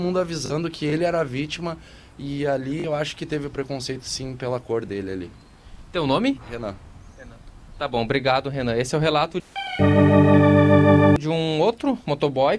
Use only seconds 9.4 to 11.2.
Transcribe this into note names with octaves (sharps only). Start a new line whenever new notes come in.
G5
F#5
G2 D3 G3 D4 D#5
D#5
D#5
D5